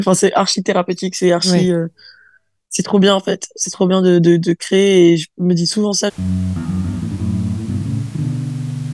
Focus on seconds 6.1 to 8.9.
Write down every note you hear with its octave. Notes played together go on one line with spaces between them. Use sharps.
F#2
E2
F#2
E2 G2
A2
G2
F#2 A2
A2
G2 B2
D3
A2 C#3
E3
B2 D3